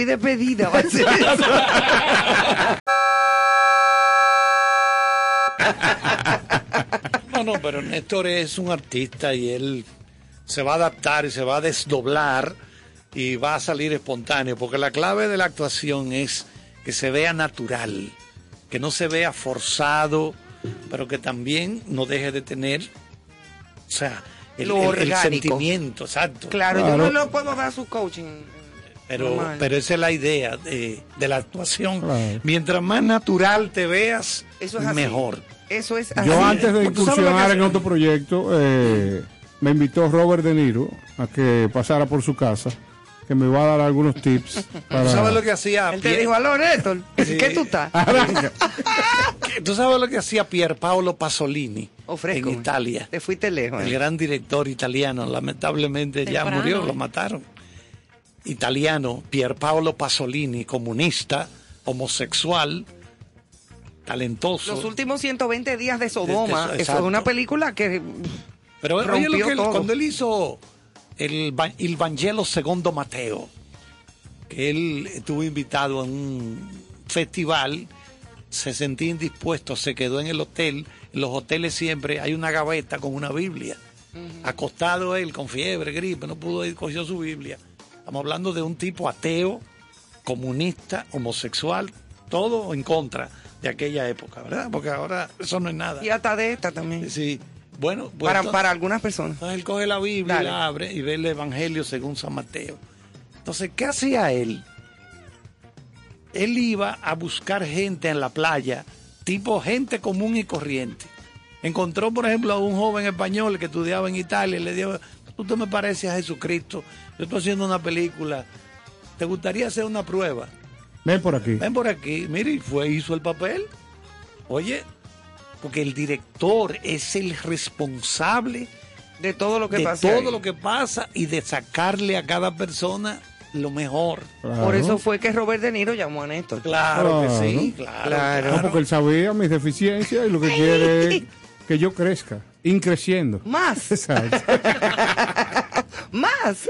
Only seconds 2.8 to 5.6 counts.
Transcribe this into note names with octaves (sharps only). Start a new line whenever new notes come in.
C#5 G5 E6